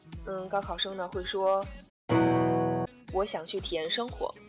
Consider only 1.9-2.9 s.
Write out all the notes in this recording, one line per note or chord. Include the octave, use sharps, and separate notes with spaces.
E2 B2 F#3 B3 E4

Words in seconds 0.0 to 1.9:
嗯，高考生呢会说，